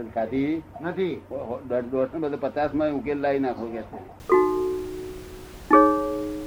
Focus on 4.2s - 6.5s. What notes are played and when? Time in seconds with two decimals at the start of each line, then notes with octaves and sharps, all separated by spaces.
4.29 D#4 F#4 A4
5.71 D#4 G#4 C#5